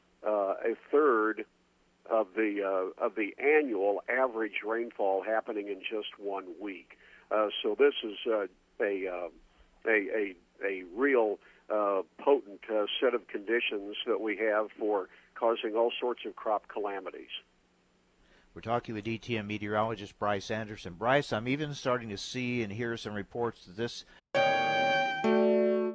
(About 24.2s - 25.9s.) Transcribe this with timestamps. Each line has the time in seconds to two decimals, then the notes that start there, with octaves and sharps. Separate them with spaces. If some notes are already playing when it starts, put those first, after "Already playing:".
24.35 A2 D3 D#3 C#5 G5
25.24 G3 A3 F#4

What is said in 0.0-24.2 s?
uh, a third of the uh, of the annual average rainfall happening in just one week. Uh, so this is uh, a, uh, a a a real uh, potent uh, set of conditions that we have for causing all sorts of crop calamities. We're talking with DTN meteorologist Bryce Anderson. Bryce, I'm even starting to see and hear some reports that this